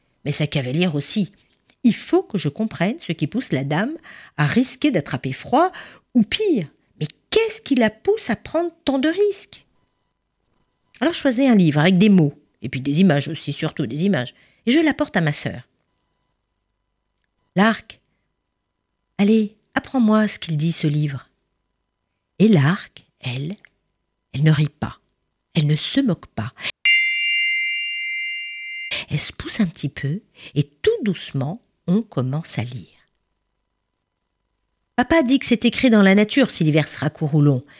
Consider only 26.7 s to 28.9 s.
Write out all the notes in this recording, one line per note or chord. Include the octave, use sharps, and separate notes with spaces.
C7 D7 F7